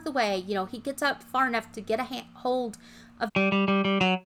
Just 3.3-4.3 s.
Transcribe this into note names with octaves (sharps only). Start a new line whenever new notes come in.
G3
G3
G3
G3
F#3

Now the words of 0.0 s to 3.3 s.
of the way, you know, he gets up far enough to get a hand, hold of